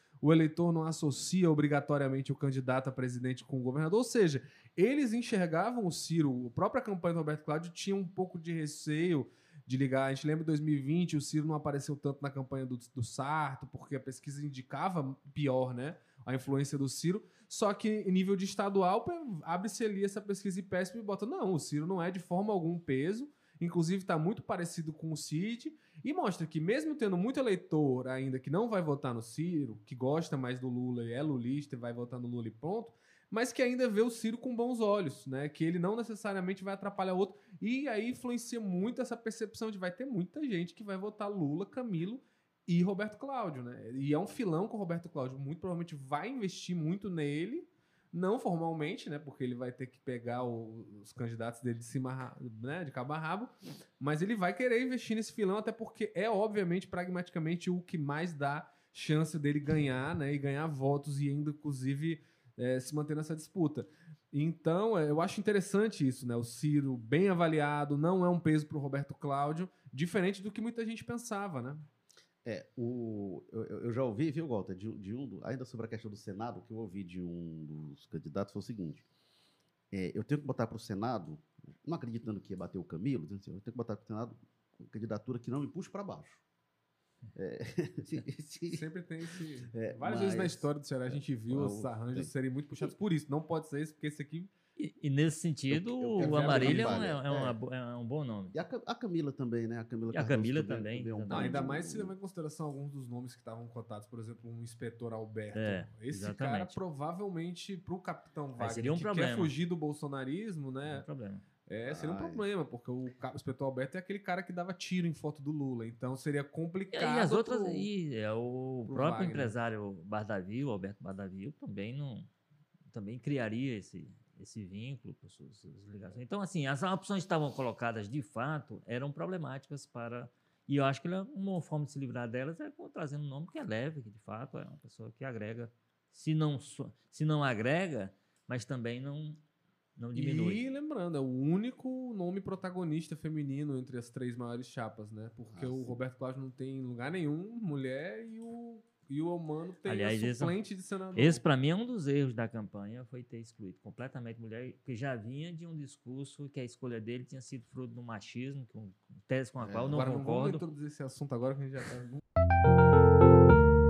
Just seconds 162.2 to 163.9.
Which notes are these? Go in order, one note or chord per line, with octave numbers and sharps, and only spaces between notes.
F2 E5
G5
C3 F3 A#4
A#4
F2 A4
C3 F3 A4
D2 A#4